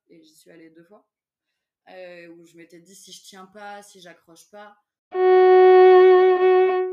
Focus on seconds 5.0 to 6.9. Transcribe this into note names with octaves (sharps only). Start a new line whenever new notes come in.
F#4
F#4